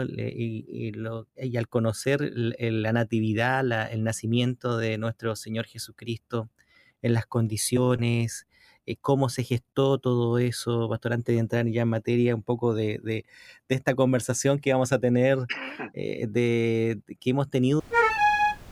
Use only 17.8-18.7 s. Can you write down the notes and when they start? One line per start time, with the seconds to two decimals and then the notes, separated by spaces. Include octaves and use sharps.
17.93 A#4
18.01 A4
18.09 A5
18.17 G#5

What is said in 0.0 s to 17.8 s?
y, al conocer la natividad, el nacimiento de nuestro Señor Jesucristo, en las condiciones, eh, cómo se gestó todo eso, pastor, antes de entrar ya en materia un poco de, esta conversación que vamos a tener, eh, de, que hemos tenido